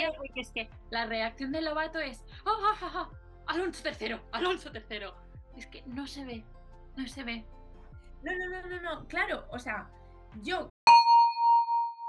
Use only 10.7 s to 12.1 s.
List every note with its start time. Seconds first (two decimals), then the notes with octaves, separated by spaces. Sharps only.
10.87 A#5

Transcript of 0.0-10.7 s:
Claro. porque es que la reacción del Lobato es ¡Ah, ah, ah, ah! Alonso tercero, Alonso tercero. Es que no se ve, no se ve. No, no, no, no, no, claro, o sea, yo